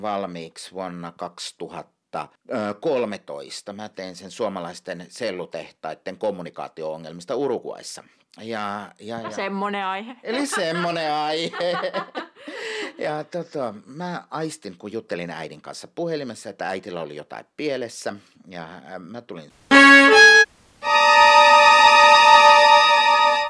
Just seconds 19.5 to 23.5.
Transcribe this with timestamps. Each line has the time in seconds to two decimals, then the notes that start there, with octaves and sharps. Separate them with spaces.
19.71 C#4 C#5
20.10 A4 G#5
20.88 D5 A5 A#5 D#6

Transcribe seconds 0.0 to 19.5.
valmiiksi vuonna 2000 2013 mä tein sen suomalaisten sellutehtaiden kommunikaatio-ongelmista Uruguayssa. Ja, ja, ja. Semmoinen aihe. Eli semmoinen aihe. ja tota, mä aistin, kun juttelin äidin kanssa puhelimessa, että äitillä oli jotain pielessä. Ja mä tulin